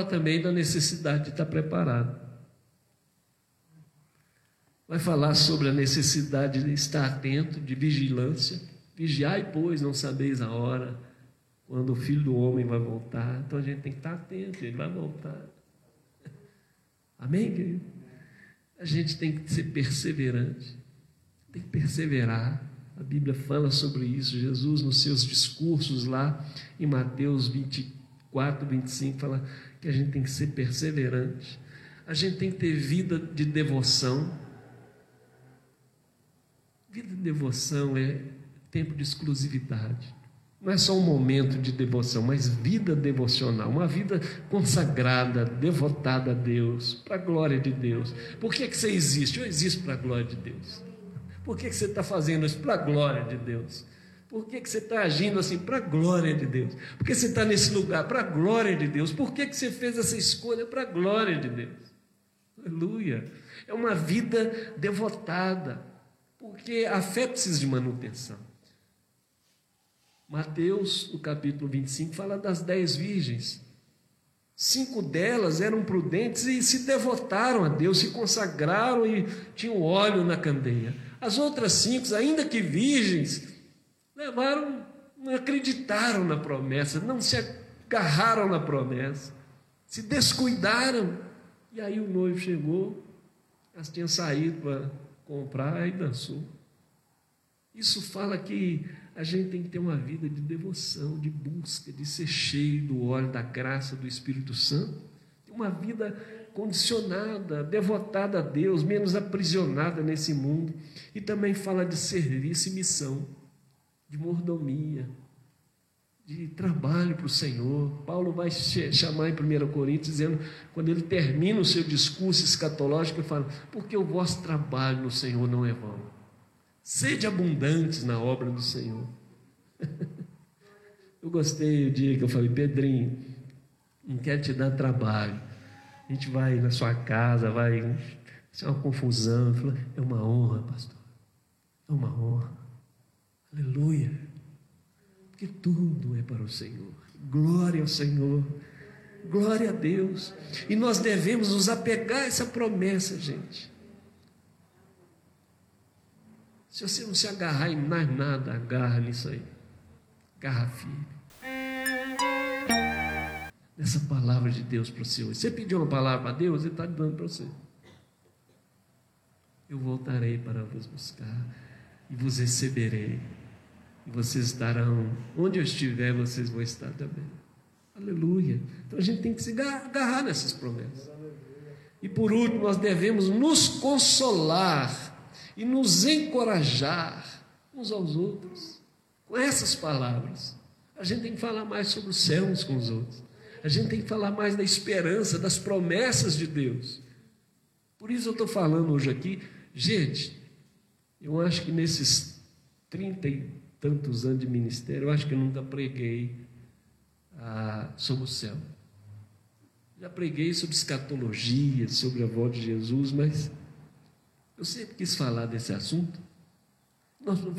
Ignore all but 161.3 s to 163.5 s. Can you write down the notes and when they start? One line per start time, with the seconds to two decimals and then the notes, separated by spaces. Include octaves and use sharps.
161.43 C4
161.86 A6
162.19 C#4 C5 B5
162.69 D#2 A#3 G5 A#6